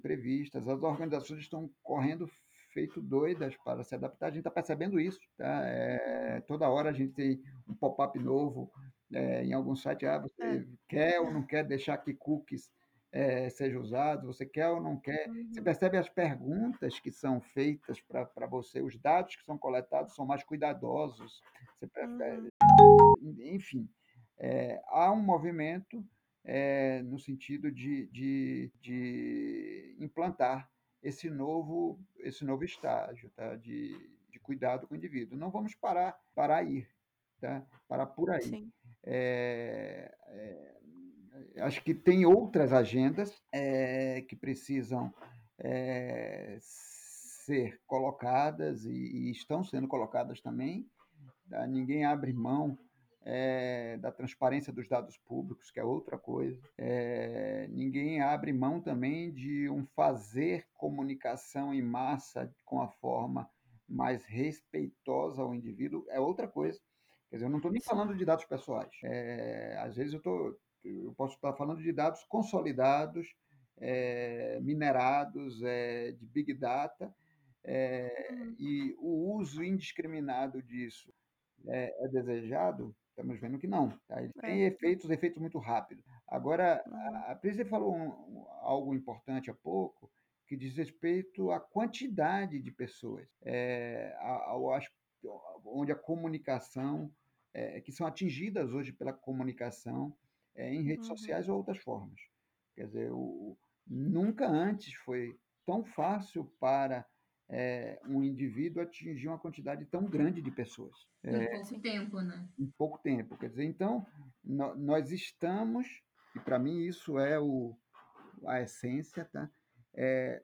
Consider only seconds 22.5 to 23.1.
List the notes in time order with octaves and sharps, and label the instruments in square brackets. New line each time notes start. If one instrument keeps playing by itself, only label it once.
[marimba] F2 D3 G3 A#3 G#5
G5
G#4 G#5
A#5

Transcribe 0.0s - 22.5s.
previstas. As organizações estão correndo feito doidas para se adaptar. A gente está percebendo isso. Tá? É, toda hora a gente tem um pop-up novo é, em algum site. Ah, você é. quer ou não quer deixar que cookies é, seja usado? Você quer ou não quer? Uhum. Você percebe as perguntas que são feitas para você, os dados que são coletados são mais cuidadosos. Você prefere,